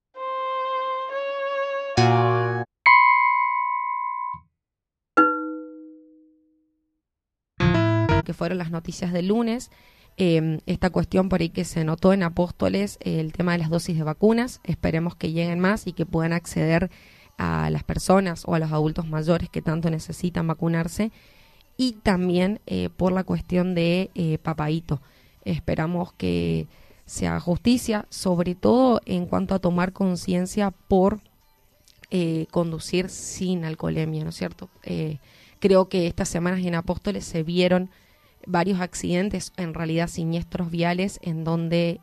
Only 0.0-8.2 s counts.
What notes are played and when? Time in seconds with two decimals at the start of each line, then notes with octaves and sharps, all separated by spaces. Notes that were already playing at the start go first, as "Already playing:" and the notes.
0.17 C5
1.12 C#5
1.97 A#2 F4 F#4 D5 G#5
2.86 B5 C6 C7 C#7
5.17 D#4 B4
7.60 D1 C#3 E3 F3
7.74 A2 E4
8.09 G1 F#2 D#3 E4 A#4